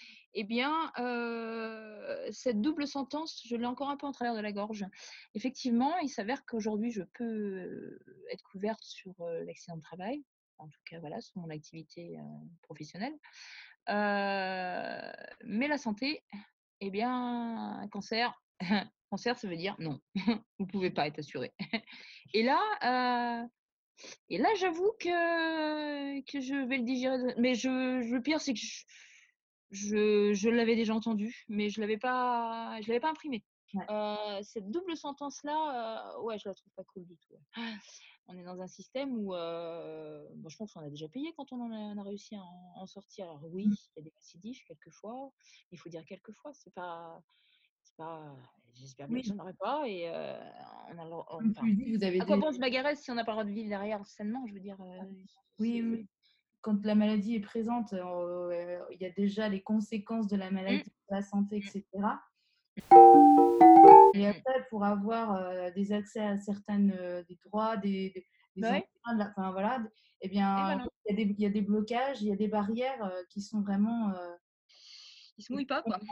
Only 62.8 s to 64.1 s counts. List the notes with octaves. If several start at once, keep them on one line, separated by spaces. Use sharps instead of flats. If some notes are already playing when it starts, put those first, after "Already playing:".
F4 A#4 G5
D4
F4 A#4
E4 F#5
G5
G4 A#4 G#5
A5